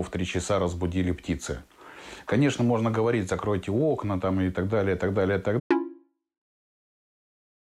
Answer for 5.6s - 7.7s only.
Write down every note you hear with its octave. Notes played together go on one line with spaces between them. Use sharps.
C#4 E4 F4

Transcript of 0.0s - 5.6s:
в 3 часа разбудили птицы. Конечно, можно говорить, закройте окна там, и так далее, и так далее, и так